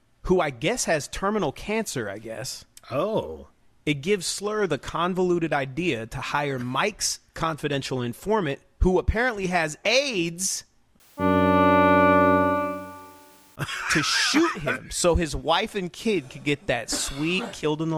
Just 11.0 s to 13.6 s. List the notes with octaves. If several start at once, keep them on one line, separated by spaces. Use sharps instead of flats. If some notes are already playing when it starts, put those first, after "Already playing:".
F#2 D4